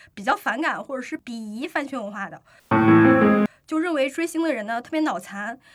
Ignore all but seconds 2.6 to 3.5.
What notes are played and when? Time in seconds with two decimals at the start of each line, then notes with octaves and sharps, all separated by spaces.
2.71 A2
2.88 E3
3.05 C4
3.21 G#3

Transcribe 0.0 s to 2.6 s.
比较反感或者是鄙夷饭圈文化的，